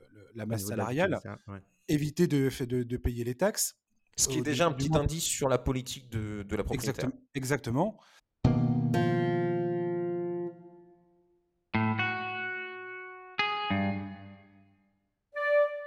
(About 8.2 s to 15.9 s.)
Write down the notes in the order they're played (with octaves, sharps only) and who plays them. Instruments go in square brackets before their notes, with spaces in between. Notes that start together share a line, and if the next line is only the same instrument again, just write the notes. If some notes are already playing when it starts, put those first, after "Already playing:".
[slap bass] B2 D#3 A#3
[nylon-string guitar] F3
[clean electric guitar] A2
F#4
G#4
G2
[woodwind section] D5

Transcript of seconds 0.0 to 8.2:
la masse salariale éviter de, de, de payer les taxes. Ce qui est déjà un petit indice sur la politique de, de la propriétaire. Exactement.